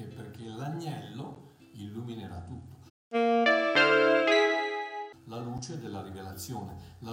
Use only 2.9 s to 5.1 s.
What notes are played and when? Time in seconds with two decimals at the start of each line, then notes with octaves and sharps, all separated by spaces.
3.14 A#3
3.46 E4 D5
3.75 D3 C5 F6
4.27 G#4 B6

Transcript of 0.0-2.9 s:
Perché l'agnello illuminerà tutto